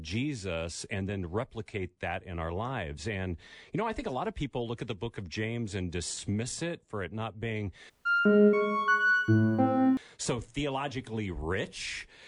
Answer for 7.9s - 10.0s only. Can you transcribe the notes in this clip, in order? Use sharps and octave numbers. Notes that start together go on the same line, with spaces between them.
F6
G#3
C#6
F#6
A2
C4